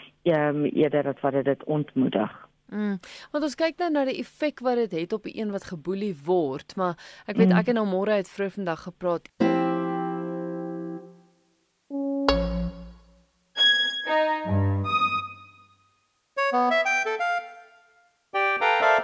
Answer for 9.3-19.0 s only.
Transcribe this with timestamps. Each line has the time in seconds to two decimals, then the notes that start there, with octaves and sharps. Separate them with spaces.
9.40 F3 C4 E4 G4
11.91 C#4
12.28 A1 F3 C#5
13.57 G#6
14.07 D#4
14.46 G2
14.87 D#6
16.37 C#5
16.53 B3
16.71 E5
16.86 G5
17.06 A4
17.20 F5
18.34 G4 D5 G5
18.61 A4 B4 F5 G5 A#5
18.81 A4 A#4 C5 D5 E5 F5